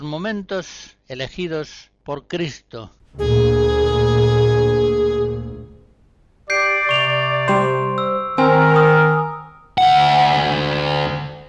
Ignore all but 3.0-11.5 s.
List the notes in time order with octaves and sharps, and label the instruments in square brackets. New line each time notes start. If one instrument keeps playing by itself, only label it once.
[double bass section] D2 A#2 [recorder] G#4
[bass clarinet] G4 [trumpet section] D5 [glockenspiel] G6 C7 D7
[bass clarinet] C3 [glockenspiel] C#6 F7
[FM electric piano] G3 C5
[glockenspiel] E6
[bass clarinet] D#3 [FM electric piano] C4 [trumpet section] A#4 [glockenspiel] G#5
[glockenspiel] D#6
[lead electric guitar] D2 F#5